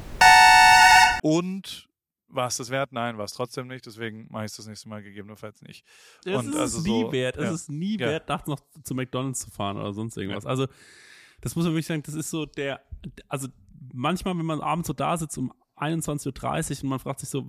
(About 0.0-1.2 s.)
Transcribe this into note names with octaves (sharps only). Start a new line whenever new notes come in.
F#5 A5 A#5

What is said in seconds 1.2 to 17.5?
Und war es das wert? Nein, war es trotzdem nicht. Deswegen mache ich es das nächste Mal gegebenenfalls nicht. Es und ist also nie so, wert. Es ist nie ja. wert, nachts noch zu McDonalds zu fahren oder sonst irgendwas. Ja. Also das muss man wirklich sagen, das ist so der, also manchmal, wenn man abends so da sitzt um 21.30 Uhr und man fragt sich so,